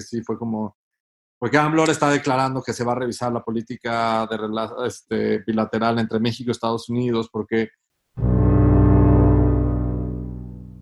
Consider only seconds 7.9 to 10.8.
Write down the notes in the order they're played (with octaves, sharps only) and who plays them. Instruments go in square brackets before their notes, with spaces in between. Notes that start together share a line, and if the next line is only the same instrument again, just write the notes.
[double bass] B1 G2